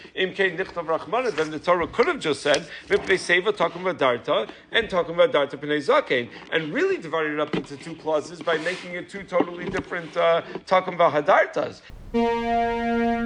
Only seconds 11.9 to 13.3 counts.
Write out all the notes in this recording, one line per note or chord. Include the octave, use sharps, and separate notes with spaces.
A#3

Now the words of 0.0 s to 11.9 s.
Im Kein Nichtav Rachmana, then the Torah could have just said, Vipnei Seva talking about Darta, and talking about Darta Pnei Zakein, and really divided it up into two clauses by making it two totally different uh, talking about Hadartas.